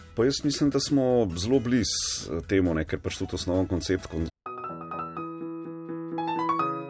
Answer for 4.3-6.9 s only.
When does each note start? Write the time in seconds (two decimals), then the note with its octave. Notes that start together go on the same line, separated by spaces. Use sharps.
4.46 B2 D#6
4.58 D#6
4.64 E6
4.69 E2
4.81 D#6
4.91 E2 D#6
4.99 E6
5.17 E3 D#6
5.41 E3
5.65 E3
5.89 E3
6.12 E3
6.18 G#5
6.28 A5
6.36 E3 B5
6.49 C#6
6.59 C#3 D#6